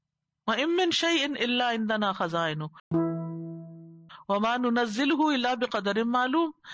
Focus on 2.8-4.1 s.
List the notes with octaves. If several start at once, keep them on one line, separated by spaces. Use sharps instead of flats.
E3 E4